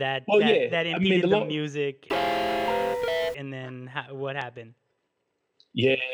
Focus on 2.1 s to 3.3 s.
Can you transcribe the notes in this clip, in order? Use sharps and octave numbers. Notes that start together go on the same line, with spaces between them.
E4 G4 G#4 C5 C#5 F5
B4 A#5
A#4 E5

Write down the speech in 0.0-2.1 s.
that well, that, yeah. that impeded I mean, the, long, the, music.